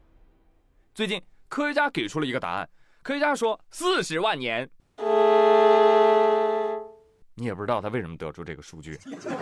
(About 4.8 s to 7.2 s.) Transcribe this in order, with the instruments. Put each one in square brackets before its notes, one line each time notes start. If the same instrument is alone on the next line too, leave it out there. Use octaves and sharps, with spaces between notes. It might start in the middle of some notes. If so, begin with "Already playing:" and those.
[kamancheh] A3 G#4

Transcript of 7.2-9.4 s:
你也不知道他为什么得出这个数据。